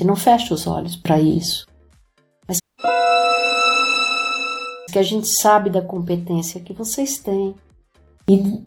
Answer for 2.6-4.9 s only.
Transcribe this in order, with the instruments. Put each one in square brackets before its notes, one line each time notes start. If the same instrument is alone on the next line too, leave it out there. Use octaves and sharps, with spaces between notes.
[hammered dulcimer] B4 F5 [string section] E6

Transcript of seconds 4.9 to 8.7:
que a gente sabe da competência que vocês têm. E,